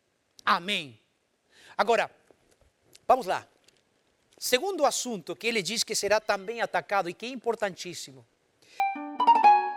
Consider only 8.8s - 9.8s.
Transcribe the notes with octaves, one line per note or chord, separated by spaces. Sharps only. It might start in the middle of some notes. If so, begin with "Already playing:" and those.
Already playing: G5
D4
D4 B5
A#5
A5
F#4 G#5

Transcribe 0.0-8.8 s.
Amém. Agora, vamos lá. Segundo assunto que ele diz que será também atacado e que é importantíssimo.